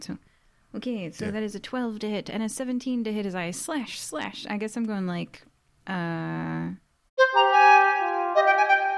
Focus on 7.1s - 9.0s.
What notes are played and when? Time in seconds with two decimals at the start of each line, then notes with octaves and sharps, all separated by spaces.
7.18 C5
7.35 G4 A#5
7.52 G#5
8.01 F4
8.35 G4 D#5
8.46 G5
8.57 G#5
8.68 G5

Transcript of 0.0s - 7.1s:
So, okay, so Yeah. that is a 12 to hit and a 17 to hit as I slash, slash. I guess I'm going like uh,